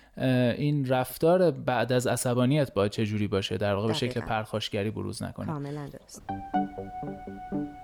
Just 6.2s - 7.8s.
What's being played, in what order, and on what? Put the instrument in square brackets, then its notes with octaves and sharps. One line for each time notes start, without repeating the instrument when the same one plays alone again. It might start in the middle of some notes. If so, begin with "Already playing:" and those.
[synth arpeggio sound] G2 G5
D3 G3 F#5
G2
D3 G3
G2
D3 G3